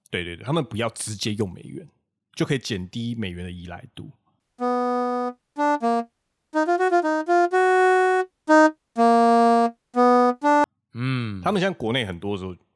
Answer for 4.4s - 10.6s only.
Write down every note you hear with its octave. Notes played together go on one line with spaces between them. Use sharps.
B3
D4
A#3
D#4
F4
F#4
F4
D#4
F4
F#4
D#4
A#3
B3
D4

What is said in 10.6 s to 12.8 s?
嗯，他们现在国内很多时候